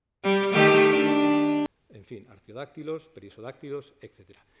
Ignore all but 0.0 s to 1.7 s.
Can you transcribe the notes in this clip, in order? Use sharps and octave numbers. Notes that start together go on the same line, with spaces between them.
G3
D#3 A3 G4
D4